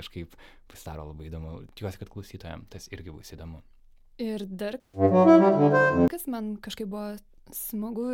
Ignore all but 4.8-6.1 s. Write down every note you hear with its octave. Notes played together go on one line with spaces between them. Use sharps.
G2
F#3
E4
G3
D3
C5
F2